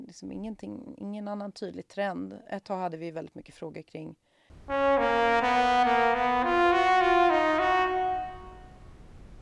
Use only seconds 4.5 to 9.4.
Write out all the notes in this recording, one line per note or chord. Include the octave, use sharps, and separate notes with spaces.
C#4
A#3
B3
A#3
B3
F4
F#4
F4
D#4
F#4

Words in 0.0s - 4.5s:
liksom ingenting, ingen annan tydlig trend. Ett tag hade vi väldigt mycket frågor kring